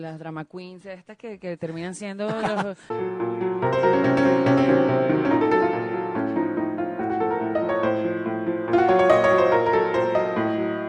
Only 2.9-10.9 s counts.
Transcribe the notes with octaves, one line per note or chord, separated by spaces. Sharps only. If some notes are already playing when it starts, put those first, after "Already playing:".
Already playing: A#2 A4
F#3
A#2
F#3
C3 A#4
C5
F#3 A#4
C#4
C3 C#4
C#4
F#3 C4
C3 C#4
C4
D#3 F#3 C#4
C3
D#3 F#3
C#4
A#2 D#4
A4
F#3 A4
F4
A#2
F#3
A2 C#4
F3 D#4
A2 D#4
F3 F4
A2 F#4
F#4
F3 A4
A#4
A2
D#5
F3
C#5
A2 C5
F3
A2
F3
A#2
F4
F#4
F#3 C#5
C#5
A#2 D#5
C#5
F#3
C5
A#2 A#4
A#4
F#3 A4
A#2 C5
F#3 D#5
A2
F#3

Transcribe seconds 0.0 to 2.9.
las drama queens, estas que, que terminan siendo los,